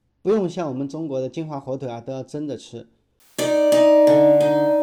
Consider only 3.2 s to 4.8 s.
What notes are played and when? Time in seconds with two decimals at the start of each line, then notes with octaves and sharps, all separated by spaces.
3.38 D#4 D5
3.72 D#4
4.07 D3
4.41 D#4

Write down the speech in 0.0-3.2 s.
不用像我们中国的金华火腿啊都要蒸着吃。